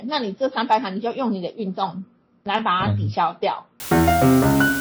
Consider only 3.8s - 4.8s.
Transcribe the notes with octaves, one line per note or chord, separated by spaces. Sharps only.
E2
F5
C3
C#2
F#6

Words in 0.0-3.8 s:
那你这三百卡，你就用你的运动来把它抵消掉。